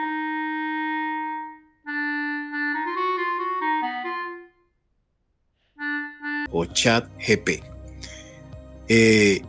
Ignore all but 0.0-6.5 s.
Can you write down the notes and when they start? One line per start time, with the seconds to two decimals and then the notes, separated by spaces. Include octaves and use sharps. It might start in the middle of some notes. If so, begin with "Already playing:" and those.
Already playing: D#4
1.87 D4
2.51 D4
2.74 D#4
2.86 F4
2.96 F#4
3.17 F4
3.39 F#4
3.61 D#4
3.82 B3
4.04 F4
5.78 D4
6.23 D4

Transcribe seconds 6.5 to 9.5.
o chat GP. Eh,